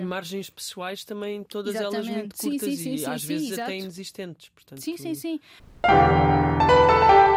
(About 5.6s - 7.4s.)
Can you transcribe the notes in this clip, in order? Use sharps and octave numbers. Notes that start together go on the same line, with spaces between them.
F5
E1 E2 D3 G4 G5
A5
B4 B5
A4 A5
A5
G4 G5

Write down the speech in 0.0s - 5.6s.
E margens pessoais também, todas Exatamente. elas muito curtas sim, sim, sim, e às vezes até inexistentes. Portanto, sim, sim, sim.